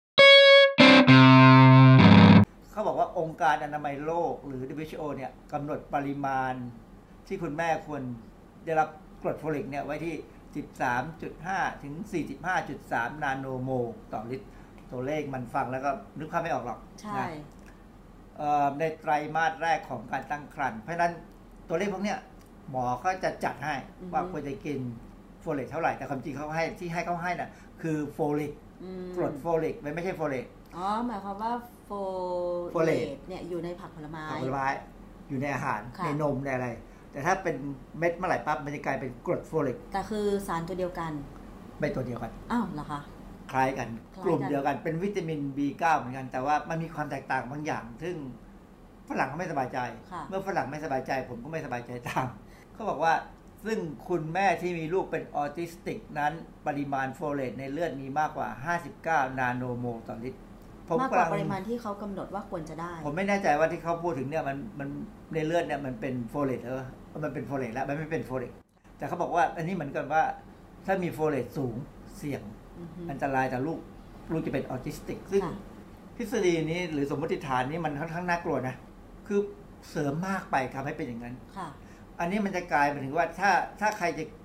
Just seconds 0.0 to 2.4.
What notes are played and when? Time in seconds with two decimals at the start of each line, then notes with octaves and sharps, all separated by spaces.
0.19 C#5
0.80 C4 D4
1.08 C3
1.99 F2 G#2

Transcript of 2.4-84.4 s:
เขาบอกว่าองค์การอนามัยโลกหรือ WHO เนี่ยกำหนดปริมาณ ที่คุณแม่ควรได้รับกรดโฟลิกเนี่ยไว้ที่ 13.5 ถึง 45.3 นาโนโมลต่อลิตร ตัวเลขมันฟังแล้วก็นึกภาพไม่ออกหรอกใช่นะเอ่อในไตรมาสแรกของการตั้งครรภ์เพราะฉะนั้นตัวเลขพวกเนี้ยหมอก็จะจัดให้อือฮึว่าควรจะกินโฟเลตเท่าไหร่ แต่ความจริงเขาให้ที่ให้เขาให้น่ะคือโฟลิกอืมกรดโฟลิกไม่ใช่โฟเลตอ๋อหมายความว่าโฟโฟเลตเนี่ยอยู่ในผักผลไม้ผักผลไม้อยู่ในอาหารค่ะในนมในอะไรแต่ถ้าเป็นเม็ดเมื่อไหร่ปั๊บมันจะกลายเป็นกรดโฟลิกแต่คือสารตัวเดียวกันไม่ตัวเดียวกันอ้าวเหรอคะ คล้ายกันคล้ายกัน กลุ่มเดียวกันเป็นวิตามิน B9 เหมือนกัน แต่ว่ามันมีความแตกต่างบางอย่าง ซึ่ง ฝรั่งเขาไม่สบายใจค่ะเมื่อฝรั่งไม่สบายใจ ผมก็ไม่สบายใจตามเขาบอกว่าซึ่งคุณแม่ที่มีลูกเป็นออทิสติกนั้นปริมาณโฟเลตในเลือดมีมากกว่า 59 นาโนโมลต่อลิตร ผมกำลัง มากกว่าปริมาณที่เขากำหนดว่าควรจะได้ ผมไม่แน่ใจว่าที่เขาพูดถึงเนี่ยมันมันในเลือดเนี่ยมันเป็นโฟเลตหรือว่ามันเป็นโฟเลตแล้วมันไม่เป็นโฟเลตแต่เขาบอกว่าอันนี้เหมือนกันว่าถ้ามีโฟเลตสูงเสี่ยงอือฮึอันตรายต่อลูกลูกจะเป็นออทิสติก ซึ่งค่ะทฤษฎีนี้หรือสมมติฐานนี้มันค่อนข้างน่ากลัวนะคือเสริมมากไปทำให้เป็นอย่างนั้นค่ะอันนี้มันจะกลายไปถึงว่าถ้าถ้าใครจะ